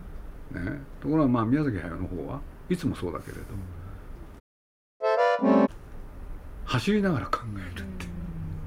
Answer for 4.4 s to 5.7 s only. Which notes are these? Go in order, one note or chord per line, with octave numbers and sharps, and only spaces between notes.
A4 C5 E5
B4 D5 F5
G3 A3 C4 C#4